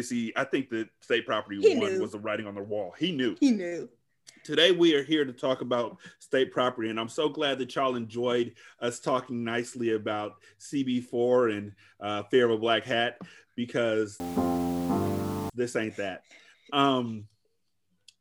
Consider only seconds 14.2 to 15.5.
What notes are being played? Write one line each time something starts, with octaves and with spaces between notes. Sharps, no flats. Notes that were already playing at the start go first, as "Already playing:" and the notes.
Already playing: F2 F3 C4 F4
F2 F3 C4 F4
G2 D3 A3 F4